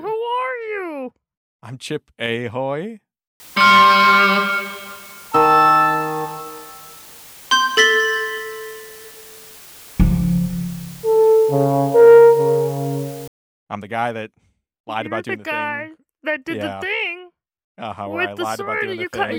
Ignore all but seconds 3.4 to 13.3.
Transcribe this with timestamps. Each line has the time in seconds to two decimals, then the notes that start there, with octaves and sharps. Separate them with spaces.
3.57 G3 C6 F6 C#7
5.34 D#3 A5 E6
7.51 C6 G6
7.77 A4 A6 B6 G7
9.99 C#3 F3
11.05 A4
11.50 C#3
11.95 A#4
12.37 C#3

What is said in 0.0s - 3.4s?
But who are you? I'm Chip Ahoy.